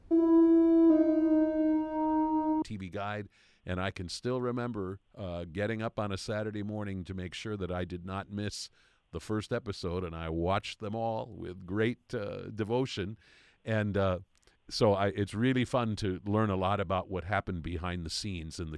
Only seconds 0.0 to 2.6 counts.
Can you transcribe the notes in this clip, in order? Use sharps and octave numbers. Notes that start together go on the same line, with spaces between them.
E4
D#4